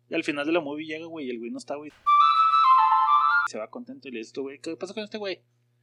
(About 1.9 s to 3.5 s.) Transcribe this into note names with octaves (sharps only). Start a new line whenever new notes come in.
D6
E6
E6
E6
C6
A5
C6
D6
E6
F6